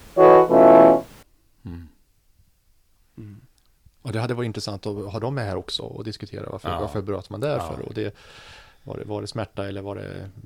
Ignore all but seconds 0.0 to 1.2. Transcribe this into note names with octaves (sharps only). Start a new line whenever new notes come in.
E3 F#4 A4 B4 C#5 D#5
B2 E3 A3 C#4 E4 F4